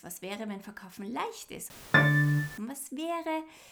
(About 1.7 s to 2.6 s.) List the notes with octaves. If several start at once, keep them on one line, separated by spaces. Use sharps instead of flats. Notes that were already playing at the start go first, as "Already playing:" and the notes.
D3 A6